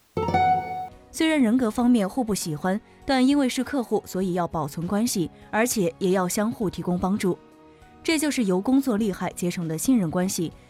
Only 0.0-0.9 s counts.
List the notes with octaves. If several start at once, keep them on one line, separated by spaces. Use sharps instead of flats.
A4
A#5
D5
F#5